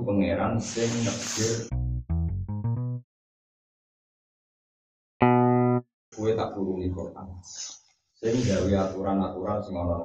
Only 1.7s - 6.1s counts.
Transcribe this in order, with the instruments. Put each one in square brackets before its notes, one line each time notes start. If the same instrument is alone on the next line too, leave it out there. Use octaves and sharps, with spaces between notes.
[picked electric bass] B1
E2
F#1
G#2
A#2
B2
[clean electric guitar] B2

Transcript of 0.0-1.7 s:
pangeran sing nekir